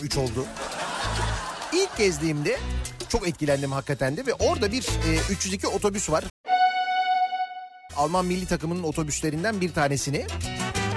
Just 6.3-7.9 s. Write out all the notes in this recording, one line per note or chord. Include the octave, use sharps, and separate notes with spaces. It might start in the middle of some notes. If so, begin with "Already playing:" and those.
F#5